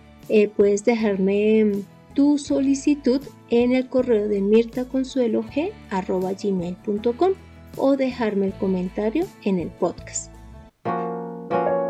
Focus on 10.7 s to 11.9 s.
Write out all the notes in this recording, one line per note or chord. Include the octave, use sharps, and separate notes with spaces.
F3 A#3 C#4 F#4 A#4
F3 A#3 C#4 F#4 B4
C#5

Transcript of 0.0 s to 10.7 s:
eh, puedes dejarme mm, tu solicitud en el correo de mirtaconsuelog.com o dejarme el comentario en el podcast.